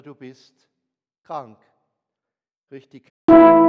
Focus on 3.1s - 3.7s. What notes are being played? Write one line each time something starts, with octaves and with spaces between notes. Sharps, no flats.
E4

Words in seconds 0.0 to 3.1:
du bist krank. Richtig